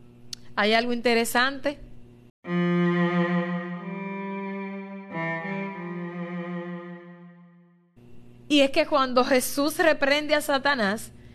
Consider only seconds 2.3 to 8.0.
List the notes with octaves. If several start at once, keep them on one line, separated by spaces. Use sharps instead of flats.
F3
G3
E3
G3
F3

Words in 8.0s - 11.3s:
Y es que cuando Jesús reprende a Satanás